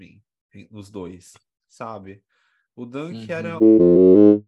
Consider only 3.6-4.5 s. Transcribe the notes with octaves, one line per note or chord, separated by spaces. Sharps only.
A2
F2
F#2
G#2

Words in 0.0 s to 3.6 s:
mim, nos dois, sabe? O Dunk Uhum. era